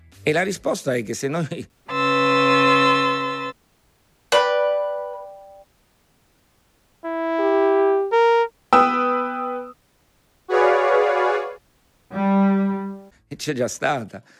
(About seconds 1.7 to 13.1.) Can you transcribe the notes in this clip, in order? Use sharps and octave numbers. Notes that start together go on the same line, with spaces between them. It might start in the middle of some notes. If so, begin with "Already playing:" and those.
C#3 B4 C6 E6 A6
B4 D5 G5 B5
E4
G4
A#4
B3 B4 G5 D#6 E6
F#4 G#4 B4 C#5 D5 F5
G3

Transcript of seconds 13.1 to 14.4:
c'è già stata,